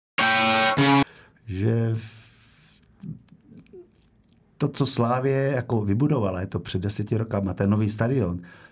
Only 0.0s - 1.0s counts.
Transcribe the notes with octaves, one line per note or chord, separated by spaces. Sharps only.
C#5 G5
C#3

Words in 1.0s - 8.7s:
že to, co Slávě jako vybudovala, je to před deseti rokama, ten nový stadion,